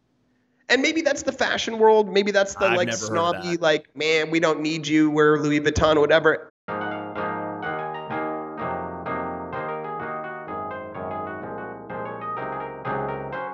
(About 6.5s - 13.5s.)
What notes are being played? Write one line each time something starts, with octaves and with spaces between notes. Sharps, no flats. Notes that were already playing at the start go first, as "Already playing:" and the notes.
G#2 F3 A#3 D#4 F5
F#5
F5
G#2 F3 A#3 D#4 F5
D#2 D#3 A#3 F#5
G#5
A#5
D#2 D#3 A#3 G#5
F2 C3 F#3 A#3 D#4
F2 C3 F#3 A#3 D#4
D#2 D#3 A#3 D#4 C5
A#4
G#4
D#2 D#3 A#3 D#4 F#4
F#4
G#1 F#2 D#3 G#4
C5
G#1 F#2 D#3 C#5
G#4
F#4
C2 A#2 F3 G#3
F#4
C2 A#2 F3 G#3 C5
C#5
D#5
C#2 C3 F#3 C4 D#4 A#4
G#4
A#4
C#2 C3 F#3 C4 D#4 G#4
A#4
F#3 C#4 C5